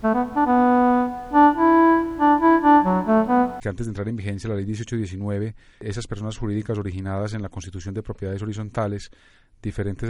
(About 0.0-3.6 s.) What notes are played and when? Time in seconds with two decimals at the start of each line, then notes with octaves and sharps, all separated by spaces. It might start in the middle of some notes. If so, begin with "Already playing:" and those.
0.04 A3
0.14 B3
0.36 D4
0.46 B3
1.33 D4
1.54 E4
2.19 D4
2.41 E4
2.63 D4
2.84 F#3
3.06 A3
3.27 B3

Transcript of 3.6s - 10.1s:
que antes de entrar en vigencia la ley 1819, esas personas jurídicas originadas en la constitución de propiedades horizontales diferentes